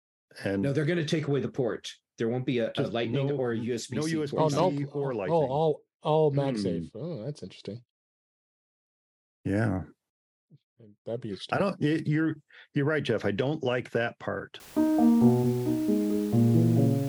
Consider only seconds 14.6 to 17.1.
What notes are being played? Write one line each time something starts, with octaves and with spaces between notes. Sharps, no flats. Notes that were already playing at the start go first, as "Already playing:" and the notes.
D#4
A#3
B2
B2
D#4
G#3
G#4
A#2
E3
C#3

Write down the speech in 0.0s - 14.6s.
and No, they're going to take away the port. There won't be a, a Lightning no- or a USB no C USB Oh port. no! USB C or oh, Lightning. all all Hmm. MagSafe. Oh, that's interesting. yeah. That'd be I don't y- you're you're right, Jeff. I don't like that part.